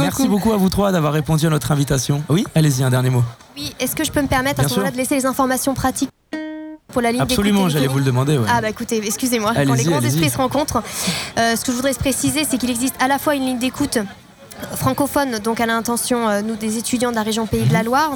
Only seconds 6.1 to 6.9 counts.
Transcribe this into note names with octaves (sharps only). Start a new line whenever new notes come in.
D#4